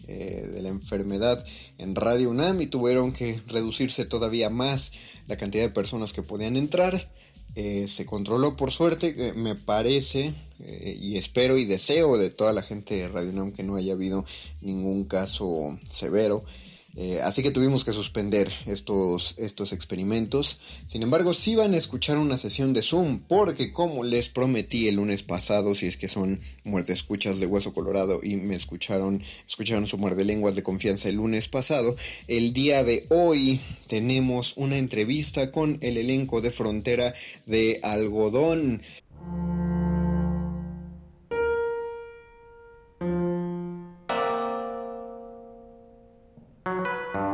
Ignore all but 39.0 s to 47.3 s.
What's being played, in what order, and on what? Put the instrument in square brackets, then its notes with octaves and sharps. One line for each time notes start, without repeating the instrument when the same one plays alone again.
[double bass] D2 F3
[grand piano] A#4
F3
[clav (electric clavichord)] A#3 C4 D5 E5 F#5
F#3
B4
G2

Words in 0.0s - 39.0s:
de la enfermedad en Radio UNAM y tuvieron que reducirse todavía más la cantidad de personas que podían entrar eh, se controló por suerte, eh, me parece, eh, y espero y deseo de toda la gente de Radio Nam que no haya habido ningún caso severo. Eh, así que tuvimos que suspender estos, estos experimentos. Sin embargo, sí van a escuchar una sesión de Zoom, porque como les prometí el lunes pasado, si es que son muerte escuchas de Hueso Colorado y me escucharon, escucharon su muerde lenguas de confianza el lunes pasado, el día de hoy tenemos una entrevista con el elenco de frontera de algodón.